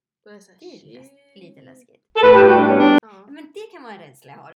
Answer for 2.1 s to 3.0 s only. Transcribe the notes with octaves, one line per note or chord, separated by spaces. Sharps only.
A4
A2 B4
G4
G3 F#4
D4
B3 C#4
D4